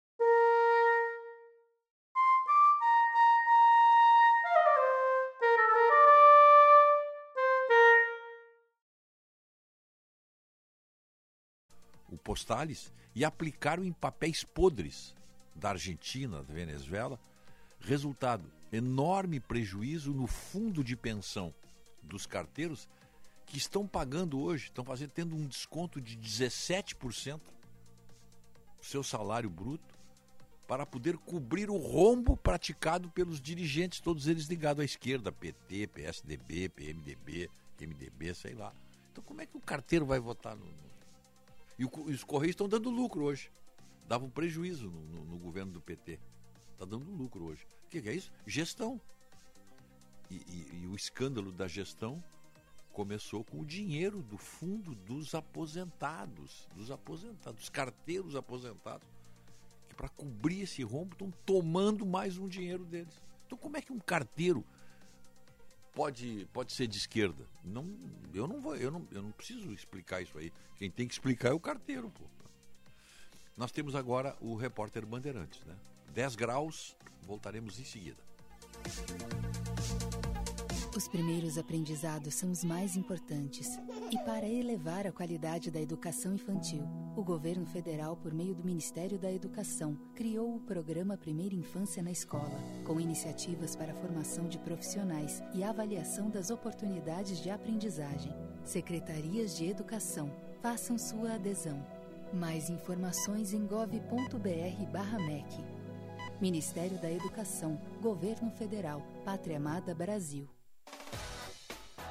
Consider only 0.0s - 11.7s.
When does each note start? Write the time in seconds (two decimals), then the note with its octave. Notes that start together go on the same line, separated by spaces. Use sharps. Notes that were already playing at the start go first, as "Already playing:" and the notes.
0.21 A#4
2.16 C6
2.48 D6
2.81 A#5
3.14 A#5
3.47 A#5
4.45 F5
4.56 D#5
4.66 D5
4.77 C5
5.42 A#4
5.57 A4
5.67 A4
5.75 A#4
5.91 D5
6.06 D5
7.37 C5
7.70 A#4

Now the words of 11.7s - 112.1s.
o Postales, e aplicaram em papéis podres da Argentina, da Venezuela. Resultado: enorme prejuízo no fundo de pensão dos carteiros que estão pagando hoje, estão fazendo tendo um desconto de 17% do seu salário bruto para poder cobrir o rombo praticado pelos dirigentes, todos eles ligados à esquerda, PT, PSDB, PMDB, MDB, sei lá. Então como é que o carteiro vai votar no. E, os Correios estão dando lucro hoje. Davam um prejuízo no, no, no, governo do PT. Está dando lucro hoje. O que, que é isso? Gestão. E, e, e o escândalo da gestão começou com o dinheiro do fundo dos aposentados, dos aposentados, dos carteiros aposentados, que para cobrir esse rombo estão tomando mais um dinheiro deles. Então como é que um carteiro pode, pode ser de esquerda? Não, eu não vou, eu não, eu não preciso explicar isso aí. Quem tem que explicar é o carteiro, pô. Nós temos agora o repórter Bandeirantes, né? 10 graus, voltaremos em seguida. Os primeiros aprendizados são os mais importantes. E para elevar a qualidade da educação infantil, o governo federal, por meio do Ministério da Educação, criou o programa Primeira Infância na Escola, com iniciativas para a formação de profissionais e avaliação das oportunidades de aprendizagem. Secretarias de Educação, façam sua adesão. Mais informações em gov.br/mec. Ministério da Educação, Governo Federal, Pátria Amada Brasil.